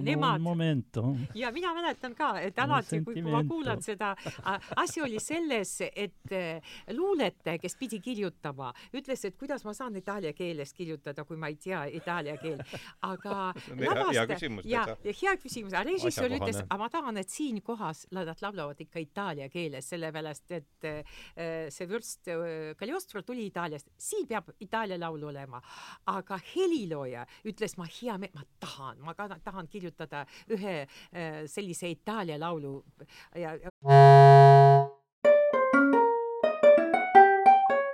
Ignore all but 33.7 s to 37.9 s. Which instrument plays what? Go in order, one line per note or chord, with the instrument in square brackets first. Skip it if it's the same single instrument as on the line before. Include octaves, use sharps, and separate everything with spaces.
[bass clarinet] C#3
[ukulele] D5
C5
C#4
A#4
D#5
D5
E4
F#5
G4
G5
C#5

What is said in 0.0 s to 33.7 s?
nemad. ja mina mäletan ka, et alati, kui ma kuulan seda, asi oli selles, et eh, luuletaja, kes pidi kirjutama, ütles, et kuidas ma saan itaalia keeles kirjutada, kui ma ei tea itaalia keelt. aga lavastaja, ja, ja hea küsimus, aga režissöör ütles, aga ma tahan, et siin kohas nad laulavad ikka itaalia keeles, sellepärast et äh, see vürst äh, Cagliostro tuli Itaaliast, siin peab Itaalia laul olema. aga helilooja ütles, ma hea me-, ma tahan, ma ka tahan kirjutada ühe äh, sellise Itaalia laulu ja,